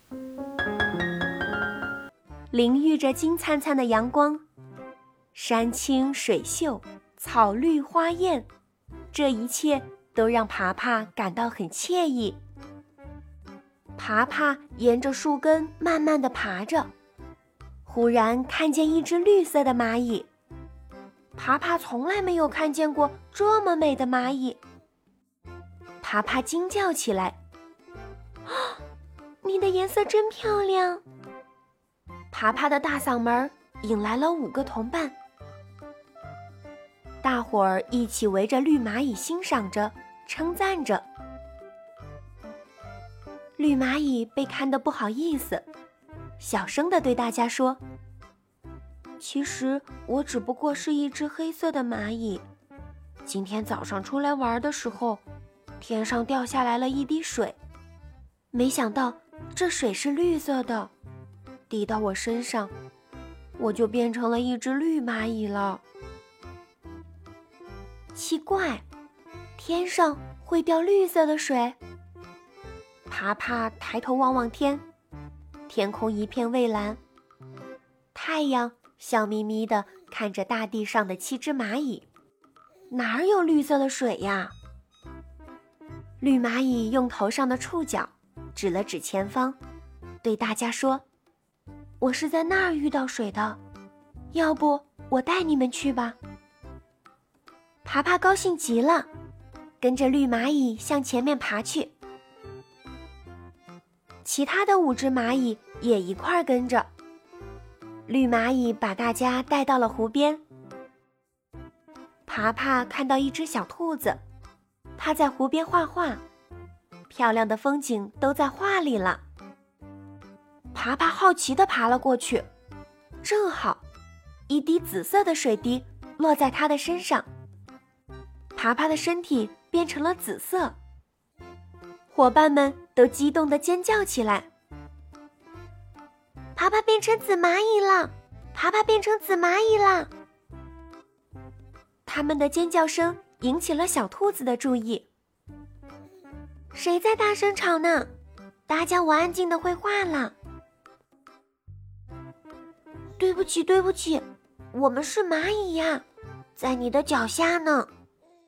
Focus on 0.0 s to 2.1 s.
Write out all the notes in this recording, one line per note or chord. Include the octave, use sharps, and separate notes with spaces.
C4
C#4
G#6
G#3
G#6
F3
A#6
C#4 G#6
G6
G#3
F6
G6
C#4
F6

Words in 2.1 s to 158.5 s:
淋浴着金灿灿的阳光，山清水秀，草绿花艳，这一切。都让爬爬感到很惬意。爬爬沿着树根慢慢的爬着，忽然看见一只绿色的蚂蚁。爬爬从来没有看见过这么美的蚂蚁。爬爬惊叫起来：“啊，你的颜色真漂亮！”爬爬的大嗓门引来了五个同伴。大伙儿一起围着绿蚂蚁欣赏着，称赞着。绿蚂蚁被看得不好意思，小声的对大家说：“其实我只不过是一只黑色的蚂蚁。今天早上出来玩的时候，天上掉下来了一滴水，没想到这水是绿色的，滴到我身上，我就变成了一只绿蚂蚁了。”奇怪，天上会掉绿色的水。爬爬抬头望望天，天空一片蔚蓝，太阳笑眯眯地看着大地上的七只蚂蚁，哪儿有绿色的水呀？绿蚂蚁用头上的触角指了指前方，对大家说：“我是在那儿遇到水的，要不我带你们去吧。”爬爬高兴极了，跟着绿蚂蚁向前面爬去。其他的五只蚂蚁也一块儿跟着。绿蚂蚁把大家带到了湖边。爬爬看到一只小兔子，它在湖边画画，漂亮的风景都在画里了。爬爬好奇地爬了过去，正好，一滴紫色的水滴落在它的身上。爬爬的身体变成了紫色，伙伴们都激动的尖叫起来。爬爬变成紫蚂蚁了，爬爬变成紫蚂蚁了。他们的尖叫声引起了小兔子的注意。谁在大声吵呢？大家我安静的绘画了。对不起，对不起，我们是蚂蚁呀，在你的脚下呢。